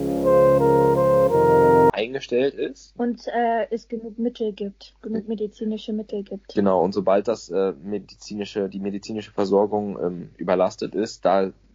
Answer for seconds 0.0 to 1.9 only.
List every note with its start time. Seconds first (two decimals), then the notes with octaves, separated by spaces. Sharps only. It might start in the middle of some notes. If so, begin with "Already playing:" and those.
Already playing: C#2 C#3 F3
0.24 C5
0.60 A#4
0.95 C5
1.30 F2 C3 D#3 A#4